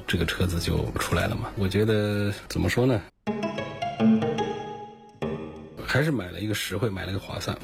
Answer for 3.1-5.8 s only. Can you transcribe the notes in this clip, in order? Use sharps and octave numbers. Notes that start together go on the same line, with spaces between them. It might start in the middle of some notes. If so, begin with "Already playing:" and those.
G#3
E4
C#5
F5
A2
D#3
G#4
D#2